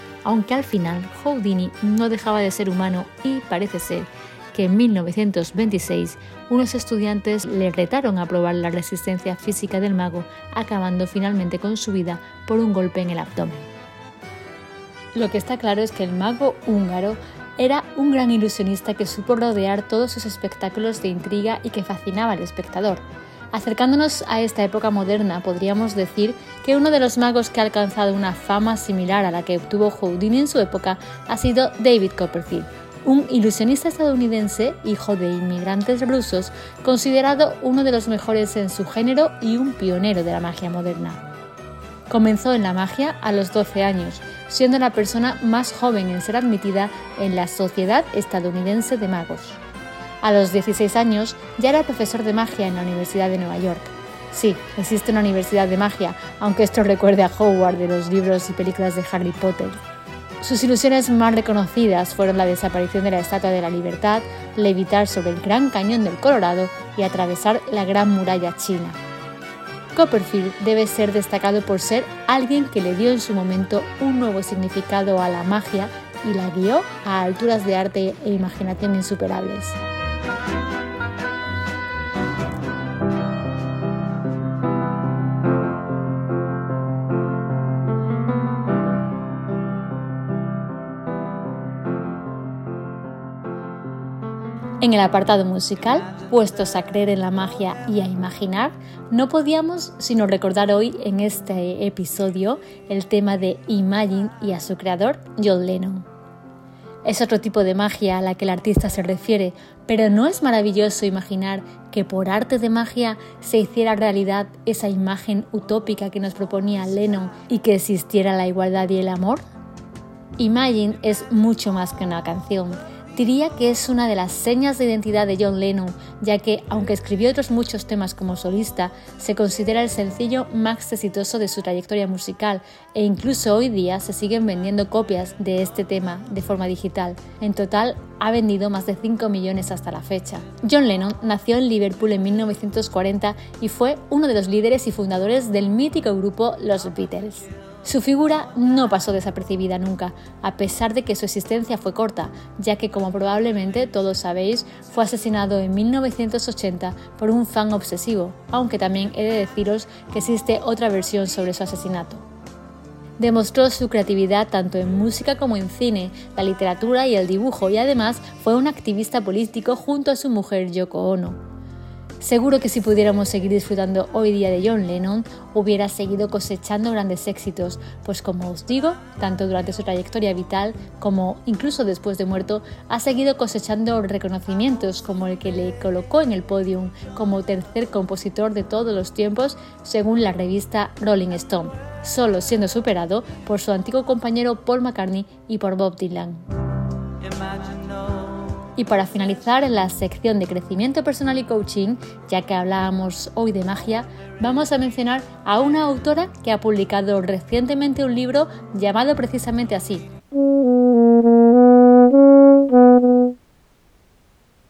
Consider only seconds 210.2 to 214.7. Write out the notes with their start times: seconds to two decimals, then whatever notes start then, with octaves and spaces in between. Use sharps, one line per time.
210.34 C#4
210.64 B3
210.93 A#3
211.23 A#3
211.53 B3
212.12 C#4
212.72 B3
213.01 B3